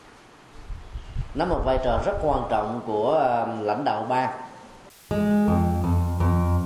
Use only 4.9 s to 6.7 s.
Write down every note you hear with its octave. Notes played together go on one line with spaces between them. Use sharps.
G#3
F2
F2
F2